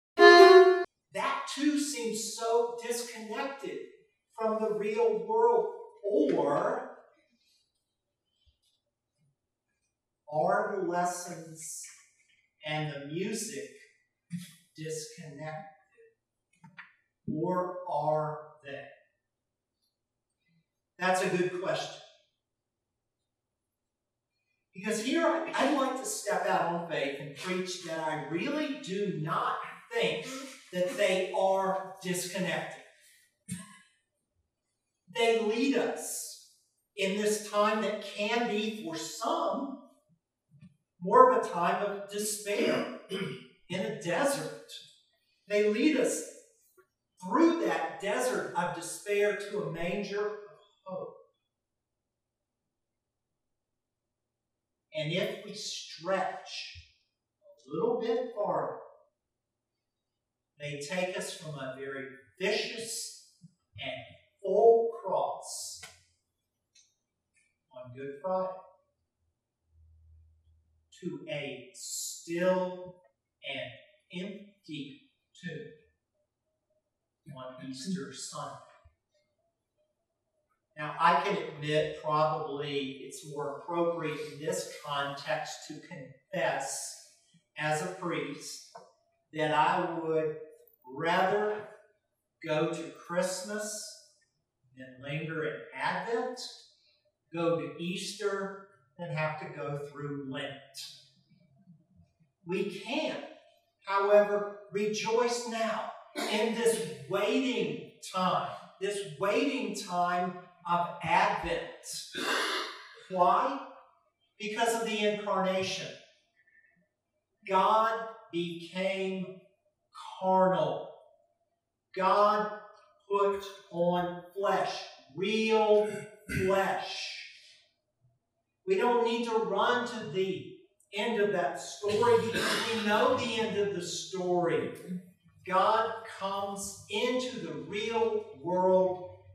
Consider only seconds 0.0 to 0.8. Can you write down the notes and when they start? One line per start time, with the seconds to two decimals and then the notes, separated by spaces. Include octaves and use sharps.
0.18 F4 G#4
0.38 G4
0.46 F#4